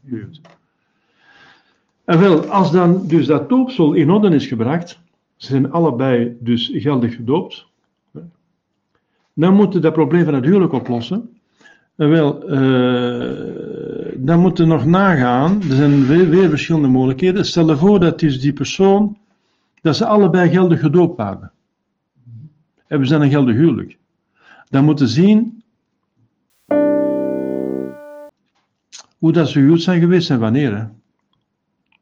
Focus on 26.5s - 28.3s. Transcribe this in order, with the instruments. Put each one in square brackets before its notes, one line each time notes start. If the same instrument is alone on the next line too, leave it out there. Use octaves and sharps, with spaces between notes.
[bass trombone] C2 [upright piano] D4